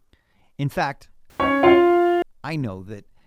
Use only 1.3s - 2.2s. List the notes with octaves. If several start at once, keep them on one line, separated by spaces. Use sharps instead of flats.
C#4 C#5
F4 F5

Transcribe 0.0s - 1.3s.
In fact,